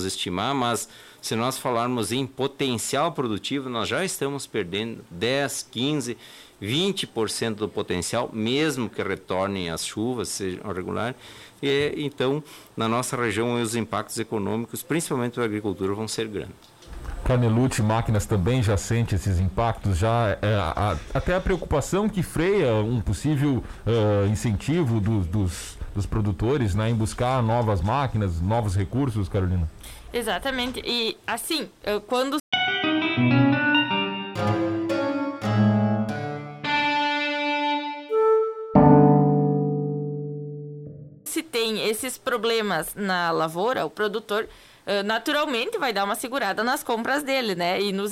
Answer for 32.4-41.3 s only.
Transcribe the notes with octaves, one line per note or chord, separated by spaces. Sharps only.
F#5
G4
D#4
E4
B2
C#4
D4
A#5
G3
G#2 C#3 F3
E4
C#4 D4 D#5
A2 G#3 E4
D3
D4 D5
A4
D3 G3 B3 C#4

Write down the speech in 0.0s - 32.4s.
estimar, mas se nós falarmos em potencial produtivo, nós já estamos perdendo 10, 15, 20% do potencial, mesmo que retornem as chuvas, sejam regulares. E, então, na nossa região, os impactos econômicos, principalmente da agricultura, vão ser grandes. Canelute Máquinas também já sente esses impactos, já é, a, até a preocupação que freia um possível uh, incentivo do, dos, dos produtores né, em buscar novas máquinas, novos recursos, Carolina? Exatamente. E assim, quando